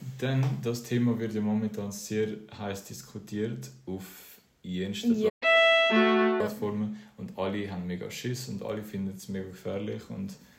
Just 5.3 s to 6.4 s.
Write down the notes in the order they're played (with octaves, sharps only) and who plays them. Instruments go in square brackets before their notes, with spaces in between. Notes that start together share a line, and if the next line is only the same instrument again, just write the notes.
[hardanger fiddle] E5
[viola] A3 F#4